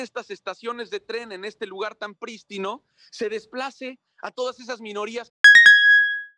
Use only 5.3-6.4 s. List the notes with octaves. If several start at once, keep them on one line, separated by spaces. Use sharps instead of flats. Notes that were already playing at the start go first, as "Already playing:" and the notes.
G#6
A#6
G#6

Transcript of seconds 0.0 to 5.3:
estas estaciones de tren en este lugar tan prístino, se desplace a todas esas minorías